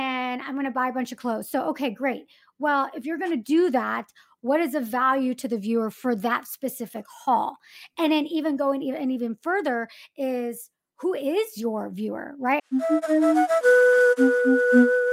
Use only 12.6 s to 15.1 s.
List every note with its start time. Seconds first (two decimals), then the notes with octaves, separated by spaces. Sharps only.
12.72 C4
12.80 E5
12.90 D#4
13.02 E5
13.08 D#4 D#5
13.21 E5
13.35 F#5
13.49 E5
13.63 B4
14.17 C4 B4
14.45 C4
14.73 B3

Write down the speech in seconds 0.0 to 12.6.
and I'm going to buy a bunch of clothes. So, okay, great. Well, if you're going to do that, what is the value to the viewer for that specific haul? And then even going even, even further is who is your viewer, right?